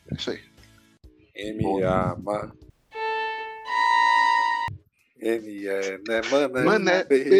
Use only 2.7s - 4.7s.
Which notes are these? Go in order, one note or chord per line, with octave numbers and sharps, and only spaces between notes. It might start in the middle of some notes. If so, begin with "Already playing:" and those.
A4
A#5 B5